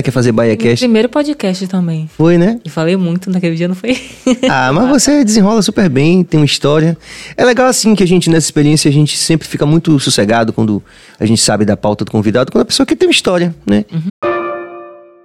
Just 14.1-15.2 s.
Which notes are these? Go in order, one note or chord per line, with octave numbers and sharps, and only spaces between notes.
F4 D5 D#6